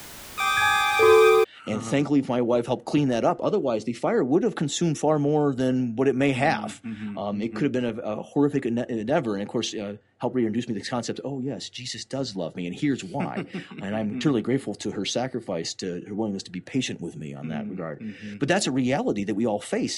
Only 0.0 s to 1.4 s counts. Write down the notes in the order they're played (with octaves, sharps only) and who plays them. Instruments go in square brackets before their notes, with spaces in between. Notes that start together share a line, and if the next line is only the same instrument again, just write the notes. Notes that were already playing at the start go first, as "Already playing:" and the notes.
[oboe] G#4 [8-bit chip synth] G5 D6 D#6
[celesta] G#5 G#6
F#4 A4